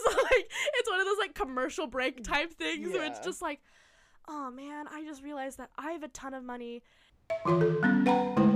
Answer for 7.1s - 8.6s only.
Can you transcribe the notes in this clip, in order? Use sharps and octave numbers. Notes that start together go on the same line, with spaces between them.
E5
D#3 E3 F4 C#5 C6
A4
G3 B3 C#4
B4 F#5 G5 A#5 B5
D3 G#3 A3 E4 B4 C5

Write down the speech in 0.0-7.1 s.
like it's one of those like commercial break type things where it's just like, oh man, I just realized that I have a ton of money